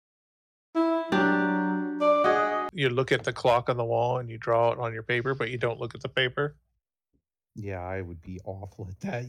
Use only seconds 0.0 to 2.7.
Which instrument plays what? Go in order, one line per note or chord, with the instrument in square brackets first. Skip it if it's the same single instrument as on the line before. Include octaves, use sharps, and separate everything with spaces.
[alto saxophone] E4
[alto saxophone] F#3 [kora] D4 G4
[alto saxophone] D5
[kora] F#4 G#4 [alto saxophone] D#5